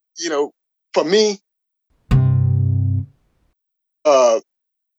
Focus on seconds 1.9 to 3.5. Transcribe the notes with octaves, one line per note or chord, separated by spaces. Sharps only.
G2 C3